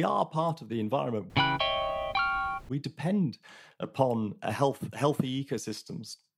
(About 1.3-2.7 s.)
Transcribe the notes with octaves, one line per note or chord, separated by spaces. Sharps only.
C#3 E3 G5 B5 F#6
C#5 D#5 E5 G5 C#6
G5 C#6 F6